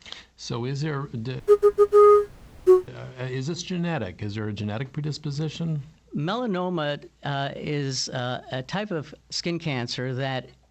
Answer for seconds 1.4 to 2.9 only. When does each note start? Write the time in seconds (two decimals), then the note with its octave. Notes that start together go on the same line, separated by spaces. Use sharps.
1.48 G#4
1.63 G#4
1.78 G#4
1.92 G#4
2.67 F#4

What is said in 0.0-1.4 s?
So, is there